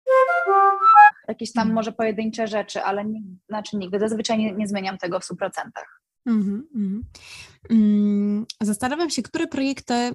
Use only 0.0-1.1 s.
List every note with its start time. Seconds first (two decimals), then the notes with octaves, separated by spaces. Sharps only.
0.07 C5
0.27 F5
0.46 G4
0.81 E6
0.95 G#5